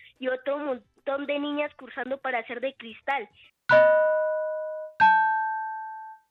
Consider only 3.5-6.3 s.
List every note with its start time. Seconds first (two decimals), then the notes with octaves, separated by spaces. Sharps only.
3.69 D#5 B5 F#6
5.00 A5 G6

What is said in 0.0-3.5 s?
y otro montón de niñas cursando para hacer de cristal.